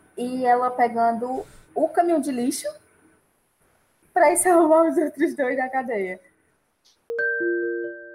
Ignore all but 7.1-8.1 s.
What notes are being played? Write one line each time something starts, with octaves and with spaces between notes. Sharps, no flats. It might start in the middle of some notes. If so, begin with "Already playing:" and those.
Already playing: A#4
D5 G6
F4
A#4
D5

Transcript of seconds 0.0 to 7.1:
e ela pegando o caminhão de lixo para salvar os outros dois da cadeia.